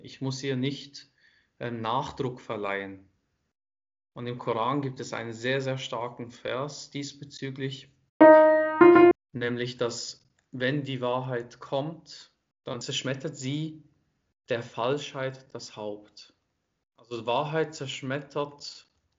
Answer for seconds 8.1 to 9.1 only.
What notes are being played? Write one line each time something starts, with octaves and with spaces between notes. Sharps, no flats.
D#4
F4
F4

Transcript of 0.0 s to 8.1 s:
Ich muss ihr nicht äh, Nachdruck verleihen. Und im Koran gibt es einen sehr, sehr starken Vers diesbezüglich,